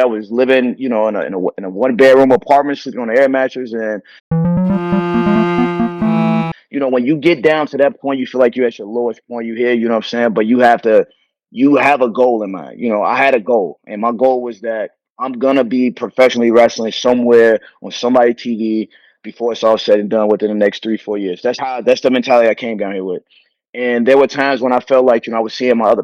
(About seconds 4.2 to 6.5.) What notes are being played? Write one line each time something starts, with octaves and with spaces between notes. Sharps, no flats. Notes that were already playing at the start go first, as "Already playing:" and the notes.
E3
F3
F#3
F3 G3
G3
A#3
G#3
A3
B3
A#3
E3 A3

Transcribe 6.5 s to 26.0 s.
you know, when you get down to that point, you feel like you're at your lowest point. You here, you know what I'm saying? But you have to, you have a goal in mind. You know, I had a goal, and my goal was that I'm gonna be professionally wrestling somewhere on somebody TV before it's all said and done within the next three, four years. That's how that's the mentality I came down here with. And there were times when I felt like, you know, I was seeing my other